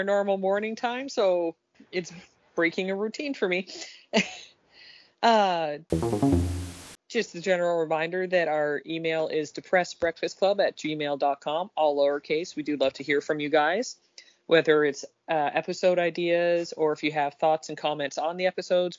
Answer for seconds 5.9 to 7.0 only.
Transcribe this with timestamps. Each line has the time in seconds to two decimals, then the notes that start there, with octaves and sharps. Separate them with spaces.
5.92 E2
6.02 A#2
6.12 G#2
6.22 C#3
6.32 F2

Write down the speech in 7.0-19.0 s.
just a general reminder that our email is depressedbreakfastclub at gmail.com, all lowercase. We do love to hear from you guys whether it's uh, episode ideas or if you have thoughts and comments on the episodes.